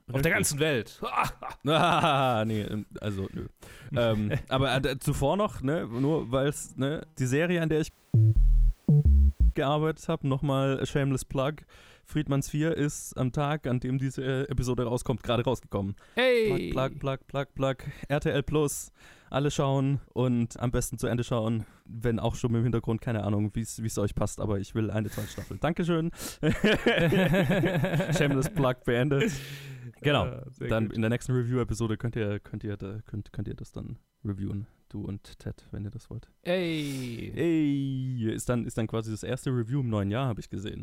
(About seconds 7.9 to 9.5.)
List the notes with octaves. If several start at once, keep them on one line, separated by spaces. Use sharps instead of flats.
A2
D#1
D3
C#2
A1